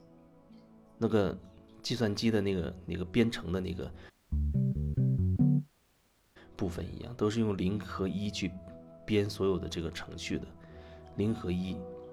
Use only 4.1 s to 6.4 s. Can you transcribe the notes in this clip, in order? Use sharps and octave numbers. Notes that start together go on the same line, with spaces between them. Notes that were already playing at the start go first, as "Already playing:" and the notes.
D2
C3 G3
D2
C3 G3
F#2
D3 F#3 B3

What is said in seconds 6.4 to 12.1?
部分一样，都是用零和一去。编所有的这个程序的零和一，